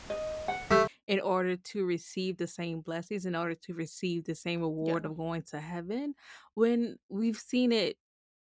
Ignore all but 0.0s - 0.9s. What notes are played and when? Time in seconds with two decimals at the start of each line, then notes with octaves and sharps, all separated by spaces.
0.10 D#5
0.48 F#5
0.71 A3 G4